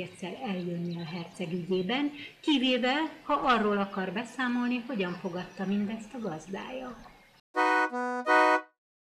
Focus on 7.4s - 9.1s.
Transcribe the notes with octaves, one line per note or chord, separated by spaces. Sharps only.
D#4 F#4 B4 D#5
B3
D#4 F#4 B4 D#5